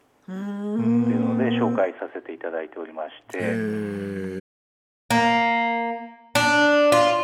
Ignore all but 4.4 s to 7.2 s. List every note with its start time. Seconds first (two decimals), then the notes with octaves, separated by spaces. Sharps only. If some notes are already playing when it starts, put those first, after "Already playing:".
5.11 A#3
6.35 D4
6.92 F4